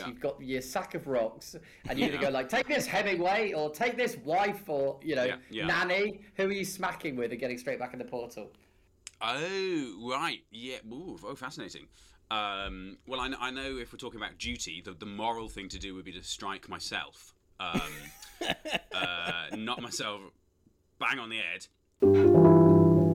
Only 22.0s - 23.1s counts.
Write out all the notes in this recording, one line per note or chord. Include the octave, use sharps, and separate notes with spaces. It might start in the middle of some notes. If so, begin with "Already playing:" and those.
G2 G4
F4
E3 G3
E4
G2
E3